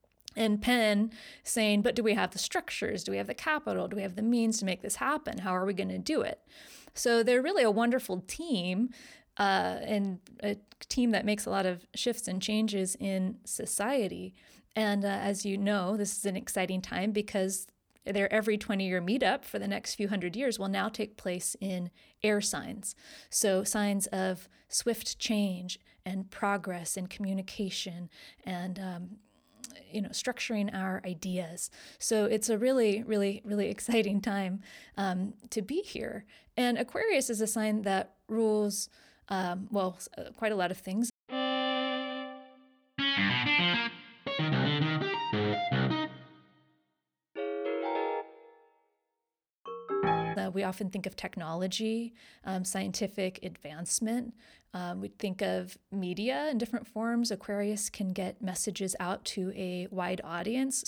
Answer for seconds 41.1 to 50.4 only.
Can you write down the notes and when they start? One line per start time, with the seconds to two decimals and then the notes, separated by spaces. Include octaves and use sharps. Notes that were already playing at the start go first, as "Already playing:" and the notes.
41.31 C4 D5
42.99 C#4
43.17 G2
43.29 B2
43.46 D4
43.59 F3
43.73 A#3
44.27 C#5
44.39 D#3
44.52 C2
44.65 D3
44.81 D#3
45.02 G4
45.14 A#5
45.33 G#2
45.53 F5
45.72 C2
45.91 D#4
47.35 E4 G#4 C#5 F5
47.65 E4 F#4 A#4 B4 C#5
47.81 B4 F5 G5 G#5 A#5
47.95 G#4 A#4 D#5 G#5 A5
49.65 A#4 C#6
49.89 D4 G4 E6
50.03 A1 G#5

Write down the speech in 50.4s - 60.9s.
Uh, we often think of technology, um, scientific advancement. Um, we think of media in different forms. Aquarius can get messages out to a wide audience.